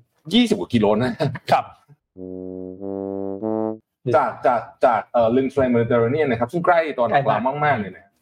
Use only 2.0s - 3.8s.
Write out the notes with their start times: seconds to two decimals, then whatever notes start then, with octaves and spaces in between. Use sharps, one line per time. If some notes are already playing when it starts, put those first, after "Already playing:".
2.17 F#2
2.79 G2
3.42 A2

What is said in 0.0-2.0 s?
20กว่ากิโลนะ ครับ